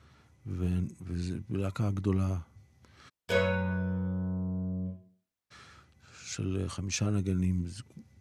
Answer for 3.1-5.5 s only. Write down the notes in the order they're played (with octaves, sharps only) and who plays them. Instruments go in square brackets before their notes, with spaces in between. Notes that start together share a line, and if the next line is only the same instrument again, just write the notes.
[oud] F#2 B4 C#5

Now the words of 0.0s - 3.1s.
ו- וזה להקה גדולה